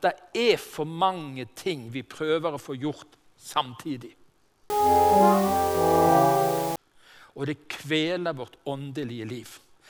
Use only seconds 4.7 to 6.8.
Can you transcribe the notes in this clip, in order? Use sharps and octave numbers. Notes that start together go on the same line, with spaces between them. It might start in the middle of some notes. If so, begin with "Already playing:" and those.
Already playing: G#4
F2
G3
F4
F#4
F2 G4
E3
C#3
E3